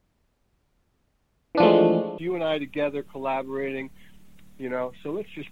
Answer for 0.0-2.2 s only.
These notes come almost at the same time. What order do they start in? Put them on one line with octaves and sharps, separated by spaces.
E3 D4 F3 A3 G#3